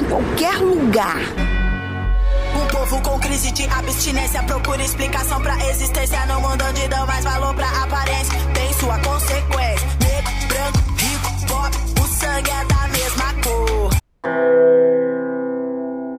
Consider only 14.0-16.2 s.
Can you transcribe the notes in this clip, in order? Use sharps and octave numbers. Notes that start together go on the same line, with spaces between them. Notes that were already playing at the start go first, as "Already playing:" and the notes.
C3 E3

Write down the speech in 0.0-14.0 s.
em qualquer lugar povo com crise de abstinência procura explicação pra existência no mundo onde dão mais valor pra aparência. Tem sua consequência. Negro, branco, rico, pobre, o sangue é da mesma cor.